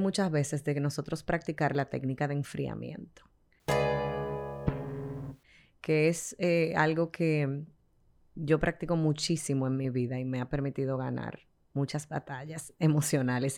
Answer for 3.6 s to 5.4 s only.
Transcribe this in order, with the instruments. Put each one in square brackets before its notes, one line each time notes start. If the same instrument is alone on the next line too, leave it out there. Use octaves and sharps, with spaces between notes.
[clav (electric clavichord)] C#2 [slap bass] D3 G#3 [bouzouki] G#4 B4 D5
[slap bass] D#1 C#3 C4